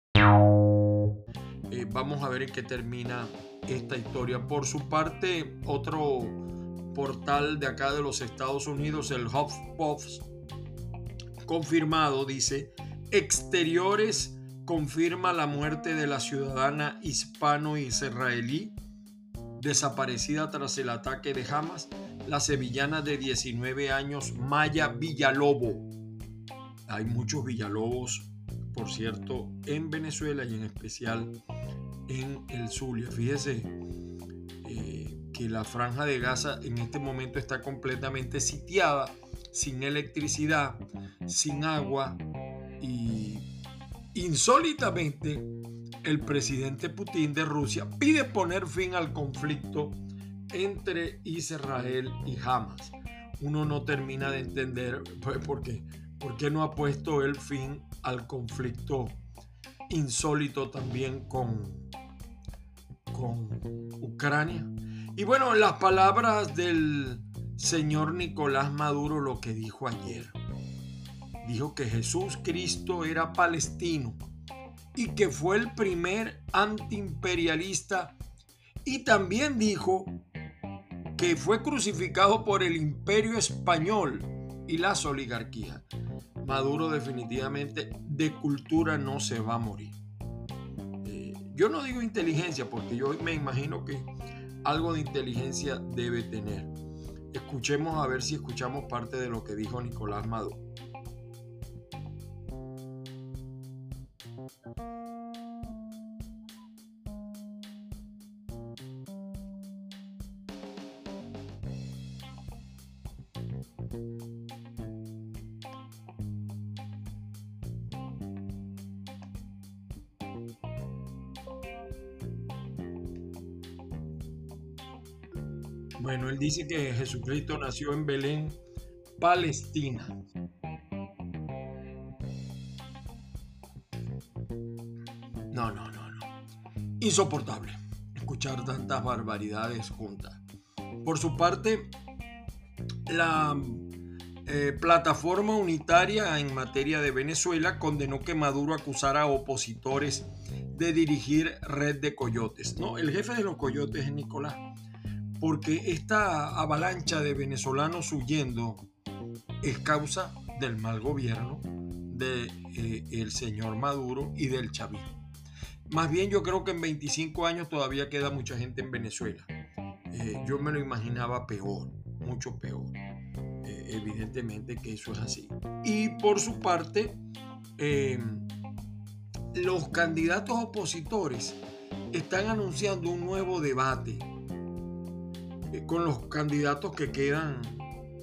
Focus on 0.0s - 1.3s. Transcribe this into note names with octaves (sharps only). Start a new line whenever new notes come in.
G#2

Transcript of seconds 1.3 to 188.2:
Eh, vamos a ver en qué termina esta historia. Por su parte, otro portal de acá de los Estados Unidos, el HuffPost, confirmado, dice, exteriores confirma la muerte de la ciudadana hispano-israelí desaparecida tras el ataque de Hamas, la sevillana de 19 años Maya Villalobo. Hay muchos Villalobos, por cierto, en Venezuela y en especial en el Zulia. Fíjese eh, que la franja de Gaza en este momento está completamente sitiada, sin electricidad, sin agua y insólitamente el presidente Putin de Rusia pide poner fin al conflicto entre Israel y Hamas. Uno no termina de entender pues, por qué, por qué no ha puesto el fin al conflicto insólito también con, con Ucrania. Y bueno, las palabras del señor Nicolás Maduro, lo que dijo ayer. Dijo que Jesús Cristo era palestino y que fue el primer antiimperialista y también dijo que fue crucificado por el imperio español y las oligarquías. Maduro definitivamente de cultura no se va a morir. Eh, yo no digo inteligencia porque yo me imagino que algo de inteligencia debe tener. Escuchemos a ver si escuchamos parte de lo que dijo Nicolás Maduro. Bueno, él dice que Jesucristo nació en Belén, Palestina. No, no, no, no. Insoportable escuchar tantas barbaridades juntas. Por su parte, la eh, plataforma unitaria en materia de Venezuela condenó que Maduro acusara a opositores de dirigir red de coyotes. No, el jefe de los coyotes es Nicolás porque esta avalancha de venezolanos huyendo es causa del mal gobierno del de, eh, señor Maduro y del chavismo. Más bien yo creo que en 25 años todavía queda mucha gente en Venezuela. Eh, yo me lo imaginaba peor, mucho peor. Eh, evidentemente que eso es así. Y por su parte, los candidatos opositores están anunciando un nuevo debate con los candidatos que quedan